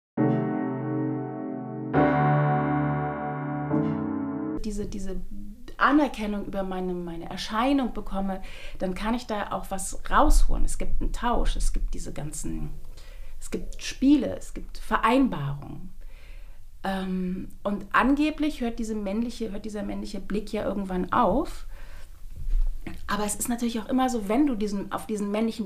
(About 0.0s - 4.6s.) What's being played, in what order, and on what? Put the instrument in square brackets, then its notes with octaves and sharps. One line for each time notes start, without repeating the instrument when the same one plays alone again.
[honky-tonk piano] C3 D#3 F#3 A3
D2 D3 G3 C4 F#4
F#2 D#3 A3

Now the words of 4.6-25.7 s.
diese, diese Anerkennung über meine, meine Erscheinung bekomme, dann kann ich da auch was rausholen. Es gibt einen Tausch, es gibt diese ganzen, es gibt Spiele, es gibt Vereinbarungen. Ähm, und angeblich hört, diese männliche, hört dieser männliche Blick ja irgendwann auf. Aber es ist natürlich auch immer so, wenn du diesen, auf diesen männlichen